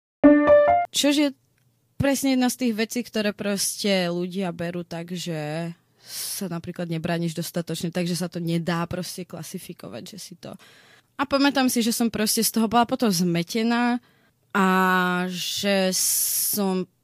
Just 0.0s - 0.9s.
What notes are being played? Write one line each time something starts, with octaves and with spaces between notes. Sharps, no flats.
D4
D5
F5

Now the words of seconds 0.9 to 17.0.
Čož je presne jedna z tých vecí, ktoré proste ľudia berú tak, že sa napríklad nebrániš dostatočne, takže sa to nedá proste klasifikovať, že si to... A pamätám si, že som proste z toho bola potom zmetená a že som,